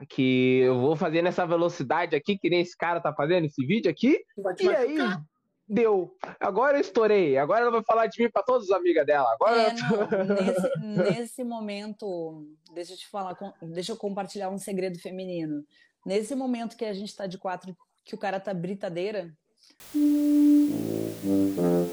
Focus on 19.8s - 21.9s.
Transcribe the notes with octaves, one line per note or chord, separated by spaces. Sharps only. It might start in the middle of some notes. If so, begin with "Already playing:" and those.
D4
A1
G2
F2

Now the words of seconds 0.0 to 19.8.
que eu vou fazer nessa velocidade aqui, que nem esse cara tá fazendo esse vídeo aqui. E aí, deu. Agora eu estourei. Agora ela vai falar de mim para todos os amigas dela. Agora é, não, nesse, nesse, momento, deixa eu te falar, deixa eu compartilhar um segredo feminino. Nesse momento que a gente tá de quatro, que o cara tá britadeira,